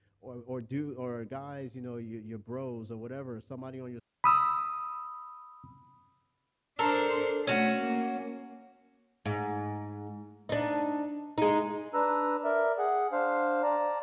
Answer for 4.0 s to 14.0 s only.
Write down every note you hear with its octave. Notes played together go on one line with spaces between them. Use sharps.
B5 D#6 E6
D4 A4 A#4 C5
A3 C#4 F#4
A#3
G#2
D4 D#4
G#3 D#4
D4 B4 A#5 E6
A#4 D5 E5
G#4 F#5
D4 C5 F5
D5 A5 A#5